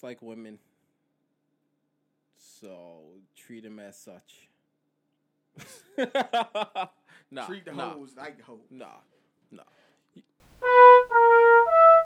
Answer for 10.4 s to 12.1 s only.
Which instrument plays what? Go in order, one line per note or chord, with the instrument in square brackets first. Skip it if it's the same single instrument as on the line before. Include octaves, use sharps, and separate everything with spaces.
[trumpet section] B4
A#4
E5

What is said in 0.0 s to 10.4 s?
like women. So treat them as such. nah, Treat the nah, hoes like hoes. Nah, nah.